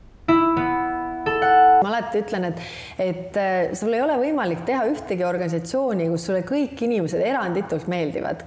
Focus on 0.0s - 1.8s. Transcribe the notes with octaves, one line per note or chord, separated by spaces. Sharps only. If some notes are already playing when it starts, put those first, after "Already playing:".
E4
B3
A4
F#5